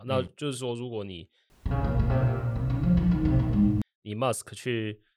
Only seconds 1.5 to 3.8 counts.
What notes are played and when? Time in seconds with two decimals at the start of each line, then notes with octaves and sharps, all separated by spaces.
1.66 C3
1.71 C#3
1.84 A#2
1.99 A#2
2.10 C3
2.20 A#2
2.56 C3
2.70 C#3
2.83 F3
2.97 F3
3.11 D#3
3.25 C3
3.39 A#2
3.53 G#2